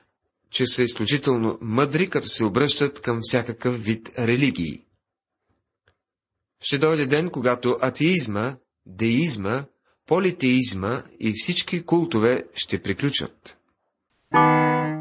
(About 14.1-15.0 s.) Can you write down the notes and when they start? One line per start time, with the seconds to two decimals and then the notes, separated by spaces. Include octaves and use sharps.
14.34 D#3 B3 D#4 D6